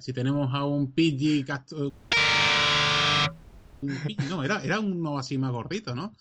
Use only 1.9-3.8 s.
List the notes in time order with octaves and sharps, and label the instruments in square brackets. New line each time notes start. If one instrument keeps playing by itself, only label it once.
[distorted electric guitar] D3 A#4